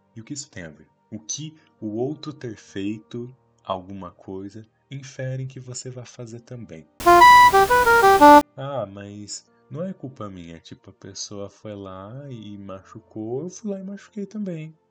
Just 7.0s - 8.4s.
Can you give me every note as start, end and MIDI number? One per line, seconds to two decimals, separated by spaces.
7.06 7.19 65
7.21 7.47 83
7.53 7.63 67
7.70 7.82 71
7.86 8.01 70
8.03 8.16 67
8.20 8.38 62